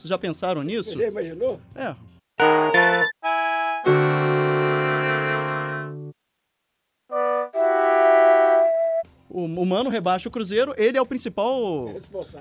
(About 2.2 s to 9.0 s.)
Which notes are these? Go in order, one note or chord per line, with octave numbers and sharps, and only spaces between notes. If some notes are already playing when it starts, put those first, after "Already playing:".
A2 D#3 G#3 A#4 F#5
F3 A3 B4 A6
E4 G#5
D3 A3 A#3 C4 F#4
B3 D5
E4 F#4 G4 E5